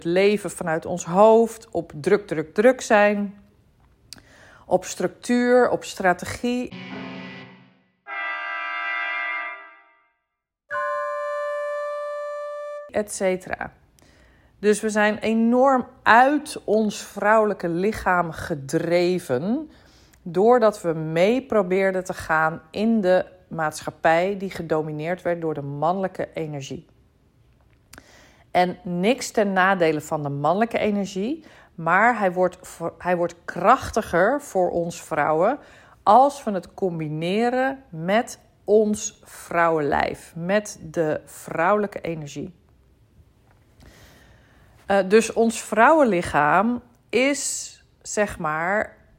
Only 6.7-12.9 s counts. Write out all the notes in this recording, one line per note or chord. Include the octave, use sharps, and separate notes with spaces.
C3 F#3 B3
F2 G#3 A3
D#4 E4 G4 E5 F5
D5 C6 F#6 G#6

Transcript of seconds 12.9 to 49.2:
etc. Dus we zijn enorm uit ons vrouwelijke lichaam gedreven. Doordat we mee probeerden te gaan in de maatschappij die gedomineerd werd door de mannelijke energie. En niks ten nadele van de mannelijke energie, maar hij wordt, hij wordt krachtiger voor ons vrouwen als we het combineren met ons vrouwenlijf, met de vrouwelijke energie. Uh, dus ons vrouwenlichaam is, zeg maar,